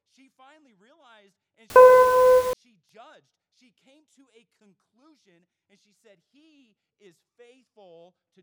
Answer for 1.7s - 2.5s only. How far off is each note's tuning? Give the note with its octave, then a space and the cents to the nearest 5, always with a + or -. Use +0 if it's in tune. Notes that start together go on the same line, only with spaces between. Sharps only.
B4 +45